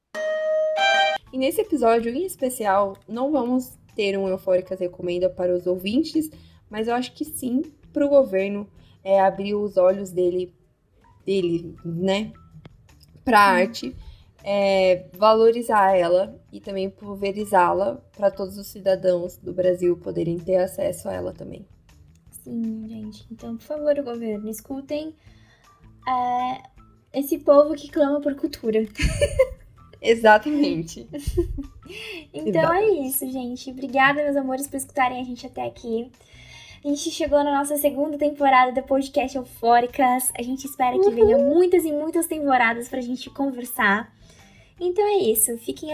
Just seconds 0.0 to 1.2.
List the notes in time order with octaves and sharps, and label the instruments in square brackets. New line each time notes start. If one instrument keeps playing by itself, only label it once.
[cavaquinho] D#5
[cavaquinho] E5 [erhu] G5
[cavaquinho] D#5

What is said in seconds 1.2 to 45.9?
E nesse episódio em especial, não vamos ter um Eufóricas Recomenda para os ouvintes, mas eu acho que sim para o governo é, abrir os olhos dele, dele né, para a arte, é, valorizar ela e também pulverizá-la para todos os cidadãos do Brasil poderem ter acesso a ela também. Sim, gente. Então, por favor, governo, escutem é, esse povo que clama por cultura. Exatamente. então é isso, gente. Obrigada, meus amores, por escutarem a gente até aqui. A gente chegou na nossa segunda temporada do podcast Eufóricas. A gente espera que venham muitas e muitas temporadas pra gente conversar. Então é isso. Fiquem